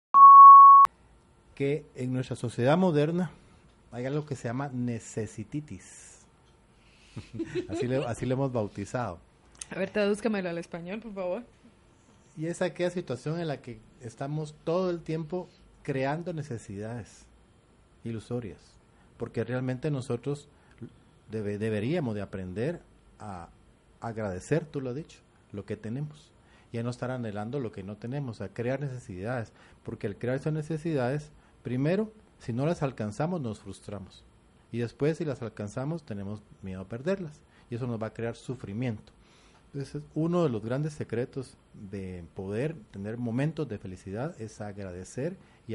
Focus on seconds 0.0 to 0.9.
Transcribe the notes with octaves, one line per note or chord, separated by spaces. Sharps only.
C#6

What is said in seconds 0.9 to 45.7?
que en nuestra sociedad moderna hay algo que se llama necesititis así, le, así hemos bautizado. A ver, tradúzcamelo al español, por favor. Y es aquella situación en la que estamos todo el tiempo creando necesidades ilusorias, porque realmente nosotros deberíamos de aprender a agradecer, tú lo has dicho, lo que tenemos, y a no estar anhelando lo que no tenemos, a crear necesidades, porque al crear esas necesidades, primero, si no las alcanzamos, nos frustramos. Y después, si las alcanzamos, tenemos miedo a perderlas. Y eso nos va a crear sufrimiento. Entonces, uno de los grandes secretos de poder tener momentos de felicidad es agradecer y